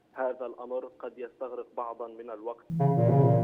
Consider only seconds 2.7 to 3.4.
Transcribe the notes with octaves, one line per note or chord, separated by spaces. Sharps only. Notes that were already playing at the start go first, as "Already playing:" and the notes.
Already playing: E3
C#3
A#2
C#3
A#2